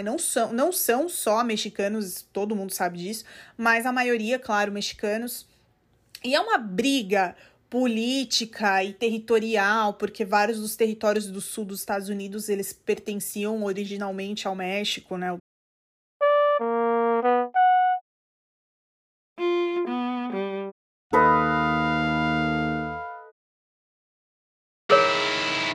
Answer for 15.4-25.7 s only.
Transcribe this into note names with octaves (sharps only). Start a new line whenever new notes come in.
D5
A#3
B3
F#5
F4
B3
G3
D#2 A4 B4 D#5 F5
D#3 E4 G#4 A#4 C#5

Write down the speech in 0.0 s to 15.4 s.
E não são, não são só mexicanos, todo mundo sabe disso, mas a maioria, claro, mexicanos. E é uma briga política e territorial, porque vários dos territórios do sul dos Estados Unidos eles pertenciam originalmente ao México, né? O